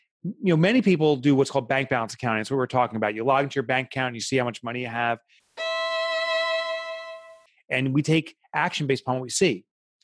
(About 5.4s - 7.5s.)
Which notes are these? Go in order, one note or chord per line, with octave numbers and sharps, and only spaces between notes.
E5 C6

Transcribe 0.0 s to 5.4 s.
you know many people do what's called bank balance accounting. That's what we're talking about. You log into your bank account and you see how much money you have